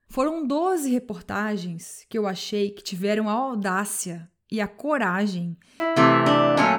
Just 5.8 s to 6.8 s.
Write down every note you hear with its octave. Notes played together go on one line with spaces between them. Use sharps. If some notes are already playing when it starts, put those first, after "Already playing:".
Already playing: E4
C3 E3 A3
D4
A#2 F#3 A3 C#4